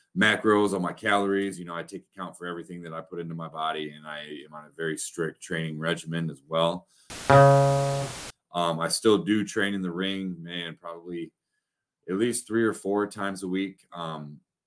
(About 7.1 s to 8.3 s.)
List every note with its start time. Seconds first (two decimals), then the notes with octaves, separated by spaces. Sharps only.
7.30 C#3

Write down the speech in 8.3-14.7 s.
Um, I still do train in the ring, man, probably at least three or four times a week. Um,